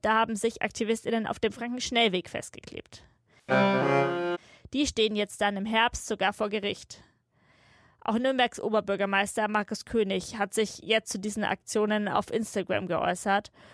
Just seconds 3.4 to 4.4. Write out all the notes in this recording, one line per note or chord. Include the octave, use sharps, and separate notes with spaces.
C3 G3
C3
C#3 F3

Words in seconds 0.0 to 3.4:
Da haben sich AktivistInnen auf dem Frankenschnellweg festgeklebt.